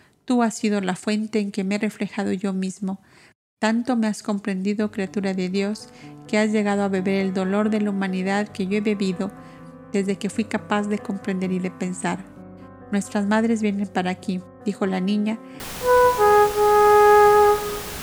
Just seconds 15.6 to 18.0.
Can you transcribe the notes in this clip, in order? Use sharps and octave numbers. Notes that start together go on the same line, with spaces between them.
B4
G#4
G#4